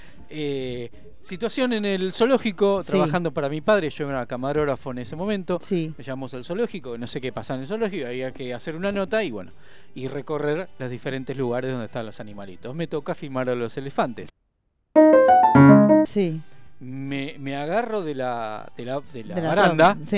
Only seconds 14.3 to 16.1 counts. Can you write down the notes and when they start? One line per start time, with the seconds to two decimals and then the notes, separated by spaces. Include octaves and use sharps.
14.96 D#4
15.13 C5
15.28 F#5
15.43 A5
15.55 C#3
15.69 G#3
15.89 D#4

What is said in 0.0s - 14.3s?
Eh, situación en el zoológico, Sí. trabajando para mi padre, yo era camarógrafo en ese momento. Sí. Me llamamos al zoológico, no sé qué pasa en el zoológico, había que hacer una nota y bueno, y recorrer los diferentes lugares donde están los animalitos. Me toca filmar a los elefantes.